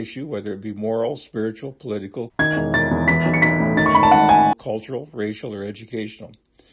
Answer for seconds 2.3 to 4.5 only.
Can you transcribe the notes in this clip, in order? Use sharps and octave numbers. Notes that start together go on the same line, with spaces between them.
D#3 G#6
E1
E1 A6
E2
E3 B6
B1
C#7
B1 B6
A2
D#3 A6
C#6
G#1 B5
A5
G#1 F#5
G#5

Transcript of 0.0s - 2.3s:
issue, whether it be moral, spiritual, political,